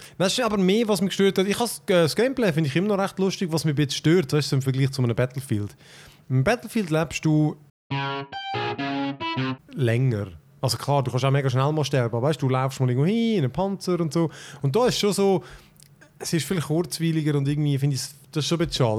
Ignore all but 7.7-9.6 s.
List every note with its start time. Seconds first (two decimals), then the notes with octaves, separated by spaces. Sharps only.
7.91 C#3
8.33 G5
8.54 A#2 G#4
8.79 C#3
9.22 E4
9.38 C3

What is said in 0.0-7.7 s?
Das ist aber mehr, was mich gestört hat. Ich has, äh, das Gameplay finde ich immer noch recht lustig, was mich ein bisschen stört, weißt du, im Vergleich zu einem Battlefield. Im Battlefield lebst du